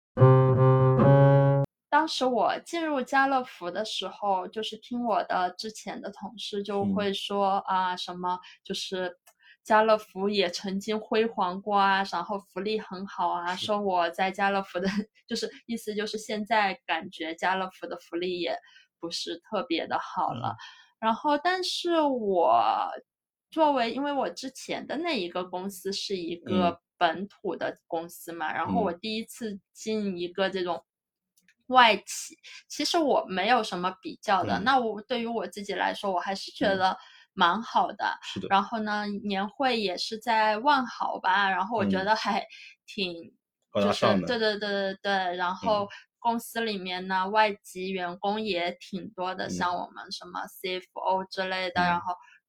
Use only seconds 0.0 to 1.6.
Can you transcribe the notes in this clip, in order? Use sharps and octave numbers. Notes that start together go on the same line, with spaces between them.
C3
C3
C#3